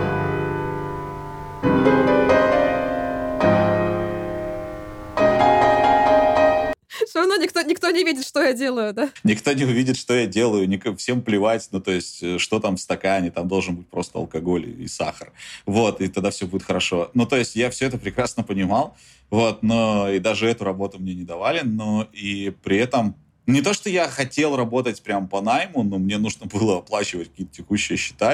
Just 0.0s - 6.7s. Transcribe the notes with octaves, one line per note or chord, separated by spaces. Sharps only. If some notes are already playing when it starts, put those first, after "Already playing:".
Already playing: G2 D3 F3 G#3 B4
F2 C3 D#3 G3 B4
G#4 C5
B4 D5
C5 D#5
D5 F5
G#2 F3 G#3 D#5 G5
B2 G#3 D#5 G5
F5 G#5
D#5 G5
F5 G#5
D#5 G5
D#5 G5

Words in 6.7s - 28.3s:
Все равно никто, никто не видит, что я делаю, да? Никто не увидит, что я делаю. Всем плевать, ну, то есть, э, что там в стакане. Там должен быть просто алкоголь и сахар. Вот, и тогда все будет хорошо. Ну, то есть, я все это прекрасно понимал. Вот, но и даже эту работу мне не давали, но и при этом не то, что я хотел работать прям по найму, но мне нужно было оплачивать какие-то текущие счета,